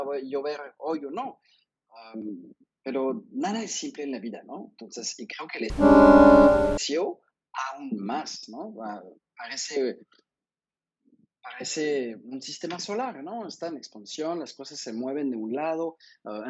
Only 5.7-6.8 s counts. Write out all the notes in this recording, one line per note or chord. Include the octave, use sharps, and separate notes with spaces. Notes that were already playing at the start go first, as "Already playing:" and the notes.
G3 G#3 C#4 D4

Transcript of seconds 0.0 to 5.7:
a llover hoy o no. pero nada es simple en la vida, ¿no? Entonces, y creo que el